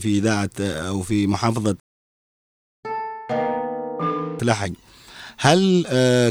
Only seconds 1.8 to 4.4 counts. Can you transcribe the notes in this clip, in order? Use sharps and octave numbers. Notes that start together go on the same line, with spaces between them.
A4
D#3 A#3 B3 D#5
E3 D4 A4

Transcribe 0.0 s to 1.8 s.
في إذاعة أو في محافظة